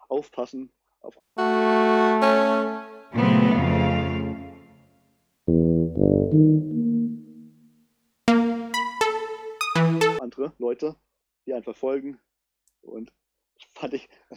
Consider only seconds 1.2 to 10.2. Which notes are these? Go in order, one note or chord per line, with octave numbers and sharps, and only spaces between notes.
A3 F#4
C#4
A#2 C#3 F#3 A3 B3 C4
F2 C#3 A3 F5
E2
G1
D#3
A#3
A#3
B5
A4
D#6
E3
A4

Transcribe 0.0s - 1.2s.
aufpassen auf